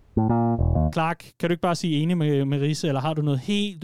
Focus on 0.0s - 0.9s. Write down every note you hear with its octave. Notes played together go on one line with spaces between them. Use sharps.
A2
A#2
E1
D#2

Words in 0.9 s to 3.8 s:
Clark, kan du ikke bare sige enig med, med Risse, eller har du noget helt